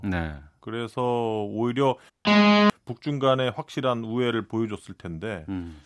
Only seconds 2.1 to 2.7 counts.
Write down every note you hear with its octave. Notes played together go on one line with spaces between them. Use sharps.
G#3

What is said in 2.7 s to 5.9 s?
북중 간에 확실한 우애를 보여줬을 텐데 음.